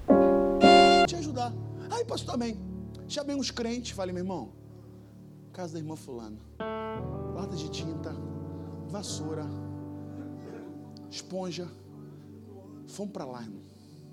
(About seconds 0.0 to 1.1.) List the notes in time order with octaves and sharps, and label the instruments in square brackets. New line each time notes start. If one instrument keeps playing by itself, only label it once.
[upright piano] G3 C#4 F4
[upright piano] G3 C#4 F4 [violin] F5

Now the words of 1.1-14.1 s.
te ajudar. Ai, pastor, também. Chamei uns crentes, falei, meu irmão, casa da irmã fulana. Lata de tinta, vassoura, esponja. Fomos para lá, irmão.